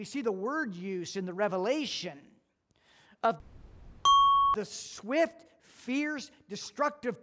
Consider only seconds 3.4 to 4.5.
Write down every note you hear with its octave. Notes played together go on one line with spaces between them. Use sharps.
C#6